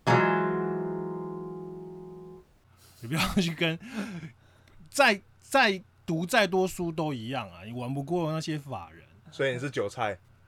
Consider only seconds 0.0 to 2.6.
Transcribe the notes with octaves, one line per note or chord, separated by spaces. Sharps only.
E3 F#3 G#3 F4 C5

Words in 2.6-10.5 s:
你不要去跟再再读再多书都一样啊，你玩不过那些法人，所以你是韭菜。